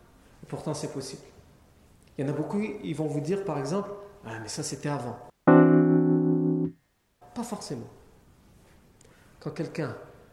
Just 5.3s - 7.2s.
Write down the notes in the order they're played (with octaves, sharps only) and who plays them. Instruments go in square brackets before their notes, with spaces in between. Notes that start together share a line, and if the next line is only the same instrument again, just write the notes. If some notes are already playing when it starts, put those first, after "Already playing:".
[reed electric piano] E3 C4 D4 F#4